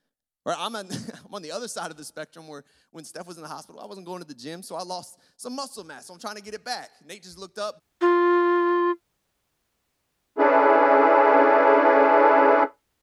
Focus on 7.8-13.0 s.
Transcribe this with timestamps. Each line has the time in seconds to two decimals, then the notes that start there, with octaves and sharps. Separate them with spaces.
8.01 F4
10.38 C#4 D4 E4 G#4 A4 B4